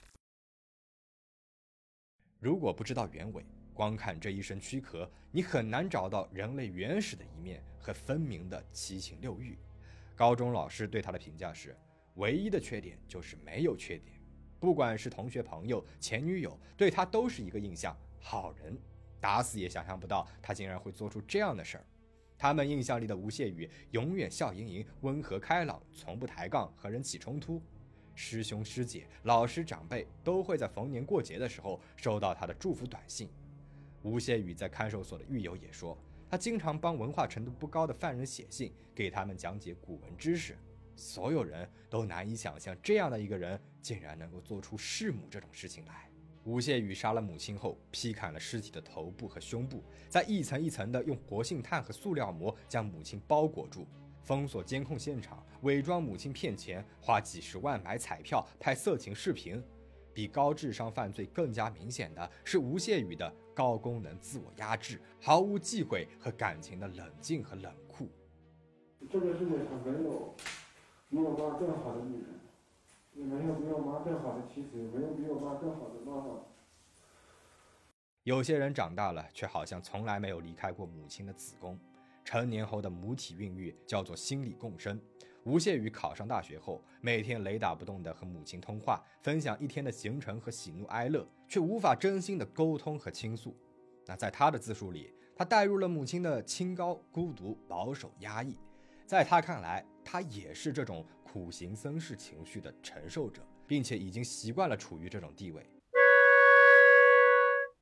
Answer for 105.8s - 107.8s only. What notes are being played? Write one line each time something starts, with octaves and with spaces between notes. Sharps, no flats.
B4 C#5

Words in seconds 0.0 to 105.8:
如果不知道原委。光看这一身躯壳，你很难找到人类原始的一面和分明的七情六欲。高中老师对他的评价是：唯一的缺点就是没有缺点。不管是同学、朋友、前女友，对他都是一个印象，好人。打死也想象不到他竟然会做出这样的事儿。他们印象里的吴谢宇，永远笑盈盈、温和开朗，从不抬杠和人起冲突。师兄师姐、老师长辈都会在逢年过节的时候收到他的祝福短信。吴谢宇在看守所的狱友也说，他经常帮文化程度不高的犯人写信，给他们讲解古文知识。所有人都难以想象，这样的一个人竟然能够做出弑母这种事情来。吴谢宇杀了母亲后，劈砍了尸体的头部和胸部，再一层一层的用活性炭和塑料膜将母亲包裹住，封锁监控现场，伪装母亲骗钱，花几十万买彩票，拍色情视频。比高智商犯罪更加明显的是吴谢宇的高功能自我压制，毫无忌讳和感情的冷静和冷酷。这个世界上没有比我妈更好的女人，也没有比我妈更好的妻子，也没有比我妈更好的妈妈。有些人长大了，却好像从来没有离开过母亲的子宫。成年后的母体孕育叫做心理共生。吴谢宇考上大学后，每天雷打不动地和母亲通话，分享一天的行程和喜怒哀乐，却无法真心的沟通和倾诉。那在他的自述里，他带入了母亲的清高、孤独、保守、压抑。在他看来，他也是这种苦行僧式情绪的承受者，并且已经习惯了处于这种地位，